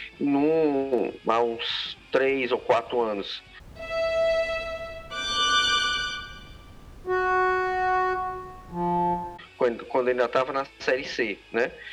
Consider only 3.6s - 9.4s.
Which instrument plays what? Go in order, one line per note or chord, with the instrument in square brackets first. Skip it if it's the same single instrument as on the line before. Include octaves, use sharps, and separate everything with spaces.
[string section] E5
D6 F#6 G6
[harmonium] F#4
F3